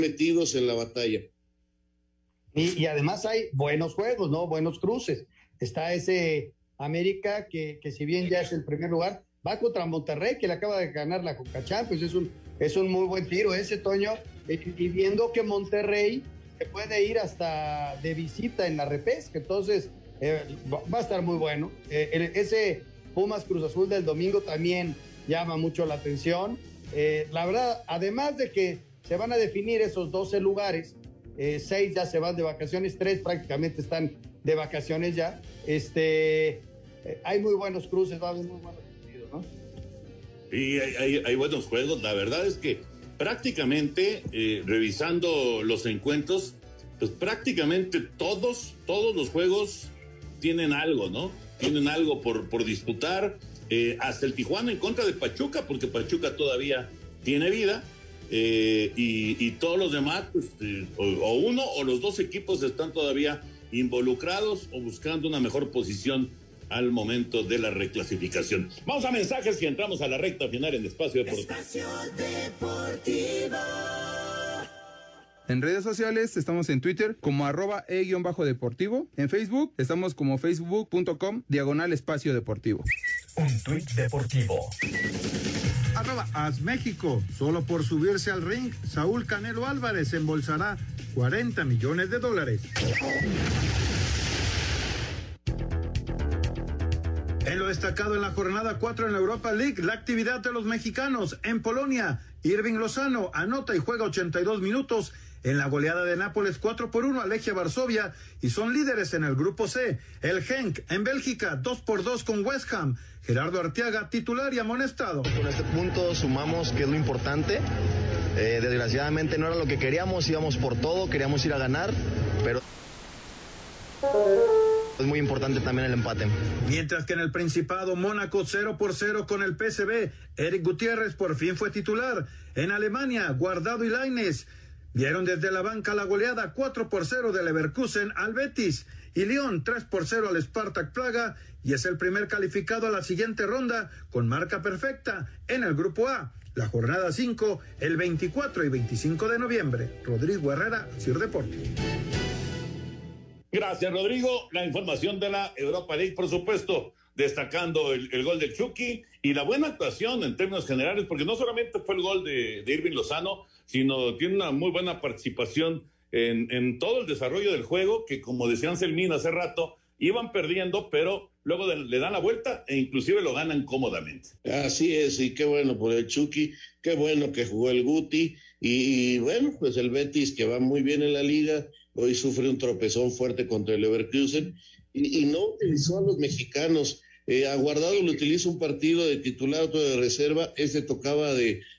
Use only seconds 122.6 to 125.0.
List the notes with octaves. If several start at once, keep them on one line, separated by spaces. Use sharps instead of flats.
C#4
G#3
G3
A#3
A4